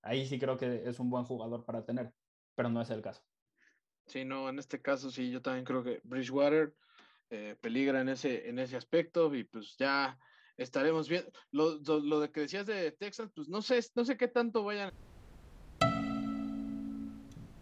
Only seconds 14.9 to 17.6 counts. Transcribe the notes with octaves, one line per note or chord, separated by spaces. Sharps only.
A3 C#4 E5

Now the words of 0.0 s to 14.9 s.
Ahí sí creo que es un buen jugador para tener pero no es el caso. Sí, no, en este caso sí, yo también creo que Bridgewater eh, peligra en ese, en ese aspecto y pues ya estaremos viendo. Lo, lo, de que decías de Texas, pues no sé, no sé qué tanto vayan